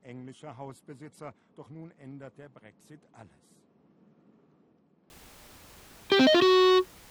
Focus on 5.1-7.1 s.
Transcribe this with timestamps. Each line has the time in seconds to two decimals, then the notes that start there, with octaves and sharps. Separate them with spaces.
6.12 G4
6.19 C4
6.27 D#5
6.34 F4
6.42 F#4